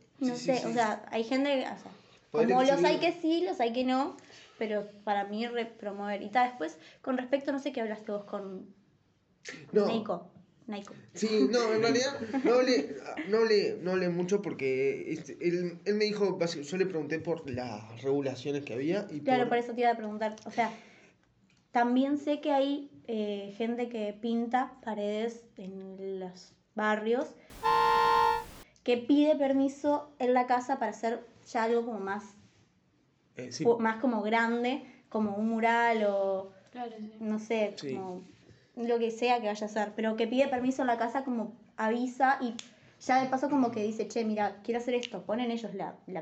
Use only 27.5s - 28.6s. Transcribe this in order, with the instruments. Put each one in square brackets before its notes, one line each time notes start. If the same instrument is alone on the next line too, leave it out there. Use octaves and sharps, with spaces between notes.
[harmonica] A#4 A5 C6